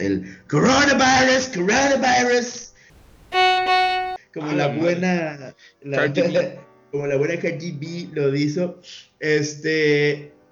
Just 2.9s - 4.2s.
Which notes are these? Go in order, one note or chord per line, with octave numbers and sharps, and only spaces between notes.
F#4
F#4